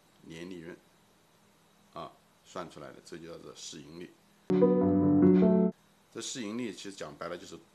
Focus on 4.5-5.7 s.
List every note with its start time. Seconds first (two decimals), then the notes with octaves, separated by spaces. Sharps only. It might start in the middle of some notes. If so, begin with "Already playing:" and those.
Already playing: D3 F#3
4.62 B3
4.81 G2
5.02 D3
5.22 F#3
5.42 A3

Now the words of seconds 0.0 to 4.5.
年利润啊。算出来的，这就叫做市盈率。